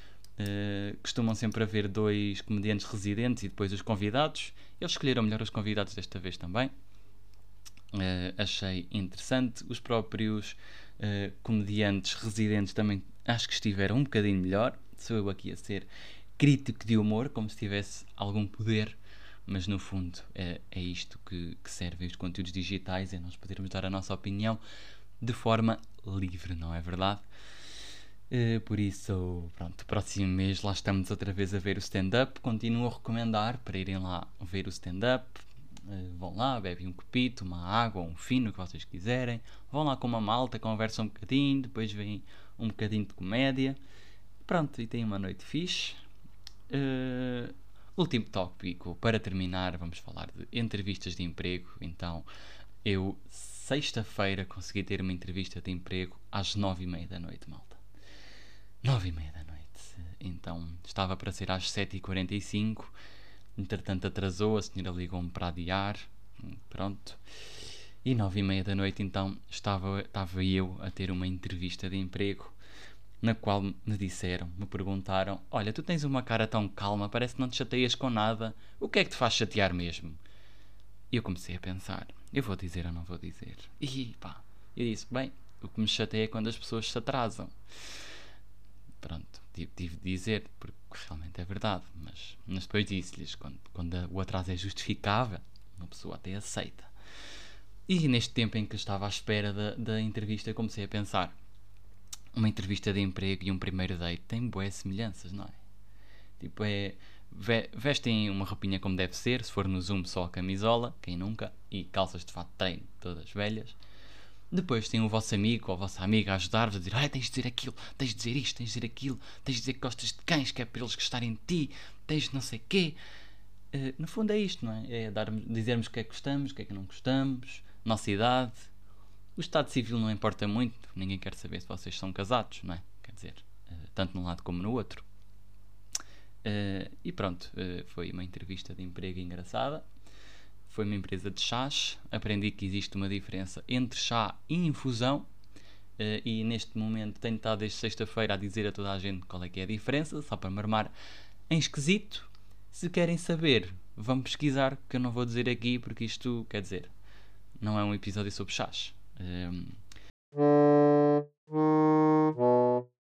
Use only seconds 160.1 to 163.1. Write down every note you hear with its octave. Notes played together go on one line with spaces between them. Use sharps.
D3
D#3
B2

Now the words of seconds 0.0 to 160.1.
Uh, costumam sempre haver dois comediantes residentes e depois os convidados. Eles escolheram melhor os convidados desta vez também. Uh, achei interessante. Os próprios uh, comediantes residentes também acho que estiveram um bocadinho melhor. Sou eu aqui a ser crítico de humor, como se tivesse algum poder, mas no fundo é, é isto que, que servem os conteúdos digitais, é nós podermos dar a nossa opinião de forma livre, não é verdade? Uh, por isso, pronto, próximo mês lá estamos outra vez a ver o stand-up. Continuo a recomendar para irem lá ver o stand-up. Uh, vão lá, bebem um copito, uma água, um fino, o que vocês quiserem. Vão lá com uma malta, conversam um bocadinho, depois vêm um bocadinho de comédia. Pronto, e têm uma noite fixe. Uh, Último tópico, para terminar, vamos falar de entrevistas de emprego. Então, eu, sexta-feira, consegui ter uma entrevista de emprego às nove e meia da noite, malta. Nove e meia da noite. Então, estava para ser às sete e quarenta e cinco. Entretanto, atrasou, a senhora ligou-me para adiar. Pronto. E nove e meia da noite, então, estava, estava eu a ter uma entrevista de emprego na qual me disseram, me perguntaram: Olha, tu tens uma cara tão calma, parece que não te chateias com nada, o que é que te faz chatear mesmo? E eu comecei a pensar: Eu vou dizer ou não vou dizer? E pá, eu disse: Bem, o que me chateia é quando as pessoas se atrasam. Pronto, tive, de dizer, porque realmente é verdade, mas, mas depois disse-lhes: quando, quando o atraso é justificável, uma pessoa até aceita. E neste tempo em que estava à espera da, da entrevista, comecei a pensar: uma entrevista de emprego e um primeiro date têm boas semelhanças, não é? Tipo, é. Vestem uma roupinha como deve ser, se for no Zoom só a camisola, quem nunca, e calças de fato treino, todas velhas. Depois tem o vosso amigo ou a vossa amiga a ajudar-vos a dizer: ah, tens de dizer aquilo, tens de dizer isto, tens de dizer aquilo, tens de dizer que gostas de cães, que é para eles gostarem de ti, tens de não sei quê. Uh, no fundo é isto, não é? É dar, dizermos o que é que gostamos, o que é que não gostamos, nossa idade, o Estado Civil não importa muito, ninguém quer saber se vocês são casados, não é? Quer dizer, uh, tanto num lado como no outro. Uh, e pronto, uh, foi uma entrevista de emprego engraçada. Foi uma empresa de chás. Aprendi que existe uma diferença entre chá e infusão. e neste momento tenho estado desde sexta-feira a dizer a toda a gente qual é que é a diferença, só para marmar em esquisito. Se querem saber, vão pesquisar, que eu não vou dizer aqui porque isto, quer dizer, não é um episódio sobre chás. Um,